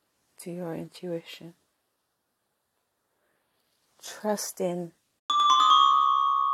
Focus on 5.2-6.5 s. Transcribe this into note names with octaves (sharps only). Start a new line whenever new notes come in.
D6
D6
C6
D#6
C#6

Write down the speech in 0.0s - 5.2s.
to your intuition. Trust in